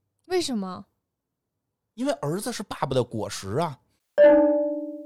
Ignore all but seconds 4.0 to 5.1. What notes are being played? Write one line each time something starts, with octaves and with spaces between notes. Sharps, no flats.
D5
D#4
D4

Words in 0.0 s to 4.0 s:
为什么？因为儿子是爸爸的果实啊，